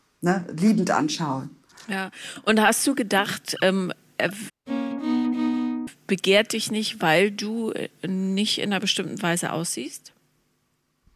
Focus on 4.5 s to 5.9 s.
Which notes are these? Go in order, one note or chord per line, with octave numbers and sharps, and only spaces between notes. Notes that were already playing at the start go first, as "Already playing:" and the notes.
A#3 C#4
B3 D#4
B3 D#4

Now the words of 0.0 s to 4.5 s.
ne, liebend anschauen. Ja, und hast du gedacht, ähm, er